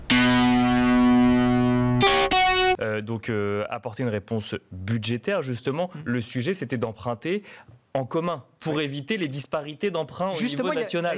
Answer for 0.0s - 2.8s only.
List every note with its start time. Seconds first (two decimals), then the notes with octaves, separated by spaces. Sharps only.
0.12 B2
2.03 G4 C#5
2.33 F#4